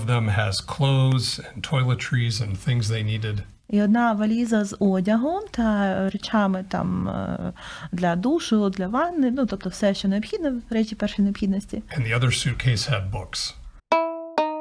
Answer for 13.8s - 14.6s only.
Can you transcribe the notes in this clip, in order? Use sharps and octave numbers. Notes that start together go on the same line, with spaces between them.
E4
D#4